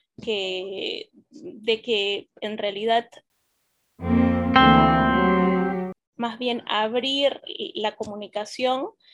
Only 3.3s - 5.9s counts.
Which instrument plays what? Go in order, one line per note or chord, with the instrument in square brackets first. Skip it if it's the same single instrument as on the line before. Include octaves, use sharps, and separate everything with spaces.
[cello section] F2 A#3 C4
[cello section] D2 E3 A#3 [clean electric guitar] C4
[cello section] F#3 G4